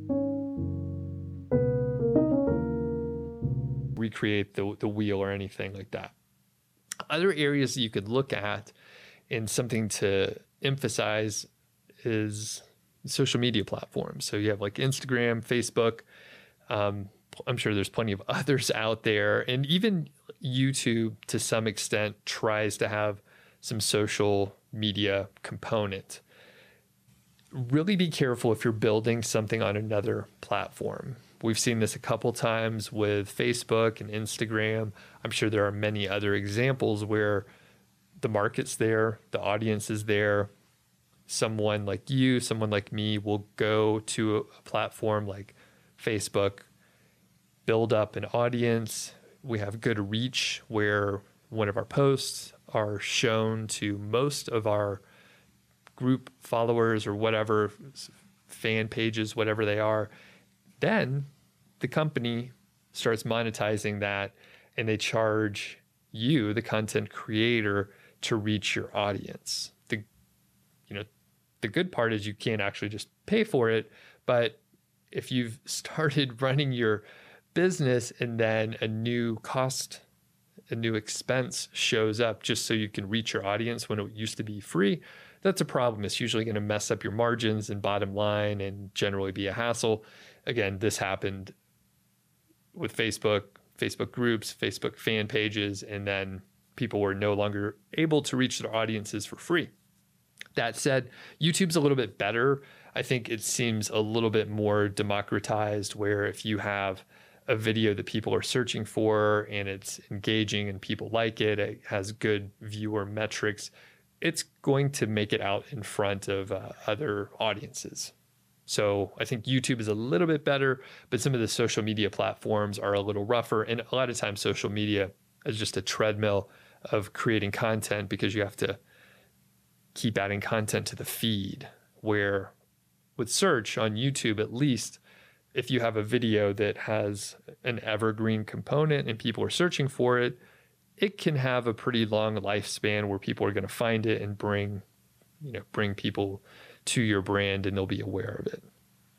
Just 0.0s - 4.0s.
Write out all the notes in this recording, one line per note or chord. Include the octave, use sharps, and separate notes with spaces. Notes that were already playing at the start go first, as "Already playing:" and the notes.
Already playing: G#2 D#3
C#4 C#5
F#2 C#3 E3
C#2 B2 B3 B4
A#3 A#4
D#4 D#5
C#4 C#5
D#2 C#3 E3 A#3 A#4
C#2 B2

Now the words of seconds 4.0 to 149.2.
recreate the the wheel or anything like that. Other areas that you could look at and something to emphasize is social media platforms. So you have like Instagram, Facebook. Um, I'm sure there's plenty of others out there, and even YouTube to some extent tries to have some social media component. Really be careful if you're building something on another platform. We've seen this a couple times with Facebook and Instagram. I'm sure there are many other examples where the market's there, the audience is there. Someone like you, someone like me will go to a platform like Facebook, build up an audience. We have good reach where one of our posts are shown to most of our group followers or whatever fan pages, whatever they are. Then the company starts monetizing that and they charge you, the content creator, to reach your audience. The you know, the good part is you can't actually just pay for it, but if you've started running your business and then a new cost a new expense shows up just so you can reach your audience when it used to be free, that's a problem. It's usually going to mess up your margins and bottom line and generally be a hassle. Again, this happened with Facebook, Facebook groups, Facebook fan pages, and then people were no longer able to reach their audiences for free. That said, YouTube's a little bit better. I think it seems a little bit more democratized where if you have a video that people are searching for and it's engaging and people like it, it has good viewer metrics, it's going to make it out in front of uh, other audiences. So I think YouTube is a little bit better, but some of the social media platforms are a little rougher. And a lot of times, social media is just a treadmill of creating content because you have to keep adding content to the feed. Where with search on YouTube, at least, if you have a video that has an evergreen component and people are searching for it, it can have a pretty long lifespan where people are going to find it and bring, you know, bring people to your brand and they'll be aware of it.